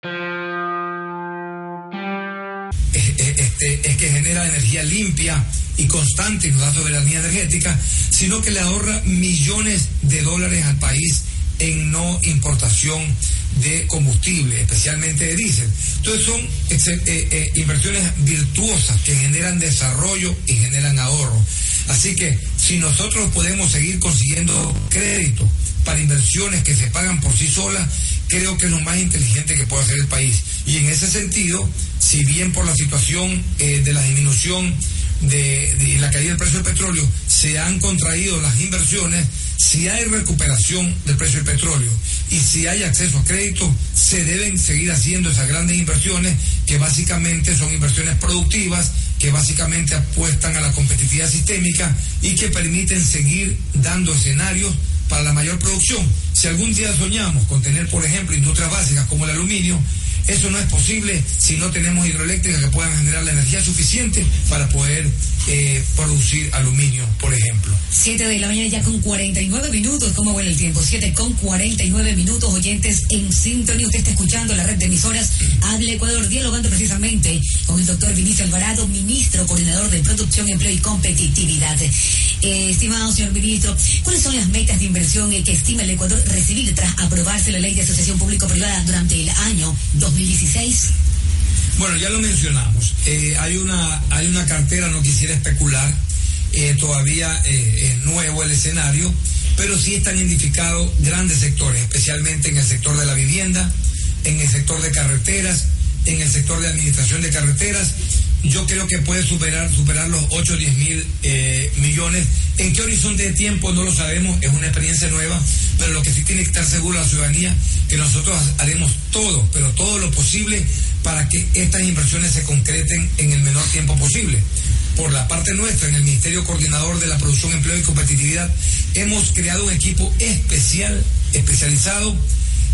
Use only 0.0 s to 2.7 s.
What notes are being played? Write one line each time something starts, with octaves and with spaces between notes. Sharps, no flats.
F3
G3